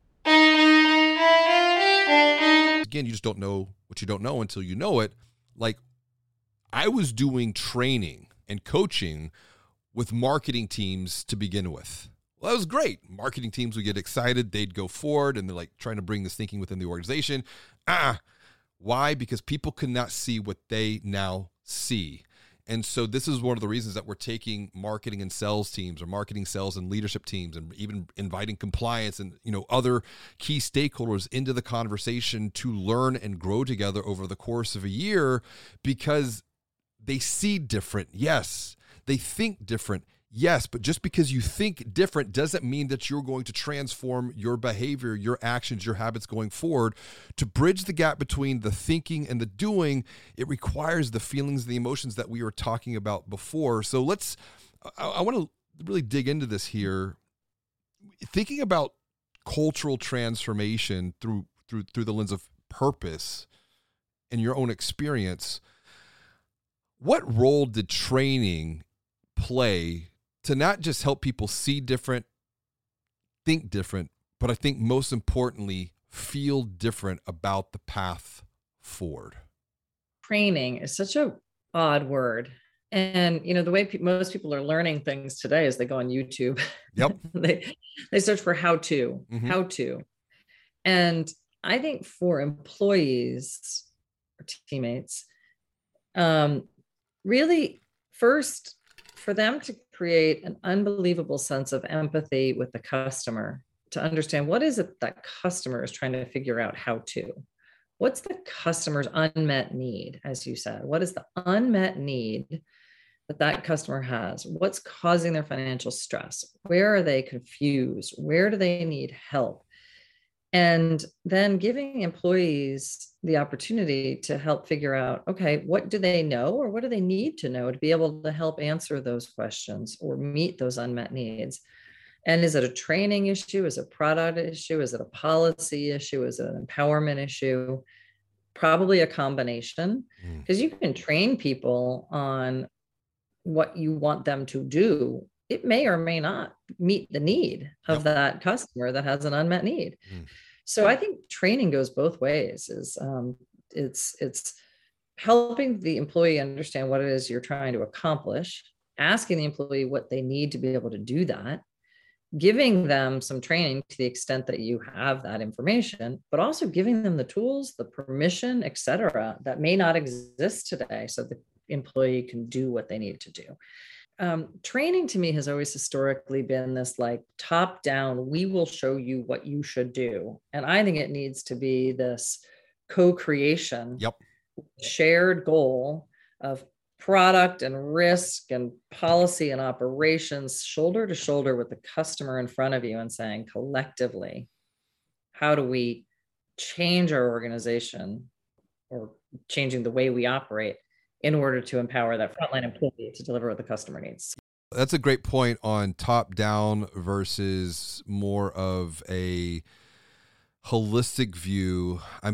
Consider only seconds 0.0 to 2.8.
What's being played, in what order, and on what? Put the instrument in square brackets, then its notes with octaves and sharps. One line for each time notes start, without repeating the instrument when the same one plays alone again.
[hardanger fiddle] D#4
D#4
D#4
E4
F4
G4
D4
D#4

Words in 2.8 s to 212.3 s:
again, you just don't know what you don't know until you know it like I was doing training and coaching with marketing teams to begin with. Well, that was great. Marketing teams would get excited, they'd go forward, and they're like trying to bring this thinking within the organization. Ah, why? Because people could not see what they now see. And so this is one of the reasons that we're taking marketing and sales teams or marketing sales and leadership teams and even inviting compliance and you know other key stakeholders into the conversation to learn and grow together over the course of a year because they see different. Yes, they think different. Yes, but just because you think different doesn't mean that you're going to transform your behavior, your actions, your habits going forward. To bridge the gap between the thinking and the doing, it requires the feelings the emotions that we were talking about before. So let's, I, I want to really dig into this here. Thinking about cultural transformation through through through the lens of purpose and your own experience what role did training play to not just help people see different, think different, but I think most importantly, feel different about the path forward? Training is such a odd word. And you know the way pe- most people are learning things today is they go on YouTube. Yep. they they search for how to, Mhm. how to. And I think for employees or teammates, um, really first for them to create an unbelievable sense of empathy with the customer to understand what is it that customer is trying to figure out how to? What's the customer's unmet need as you said? What is the unmet need that that customer has? What's causing their financial stress? Where are they confused? Where do they need help and then giving employees the opportunity to help figure out okay what do they know or what do they need to know to be able to help answer those questions or meet those unmet needs? And is it a training issue? Is it a product issue? Is it a policy issue? Is it an empowerment issue? Probably a combination Mm. because you can train people on what you want them to do it may or may not meet the need of Yep. that customer that has an unmet need Mm. so i think training goes both ways is um, it's it's helping the employee understand what it is you're trying to accomplish asking the employee what they need to be able to do that giving them some training to the extent that you have that information but also giving them the tools the permission et cetera that may not exist today so the employee can do what they need to do um, training to me has always historically been this like top down we will show you what you should do and i think it needs to be this co-creation Yep. shared goal of product and risk and policy and operations shoulder to shoulder with the customer in front of you and saying collectively how do we change our organization or changing the way we operate in order to empower that frontline employee to deliver what the customer needs That's a great point on top down versus more of a holistic view. I'm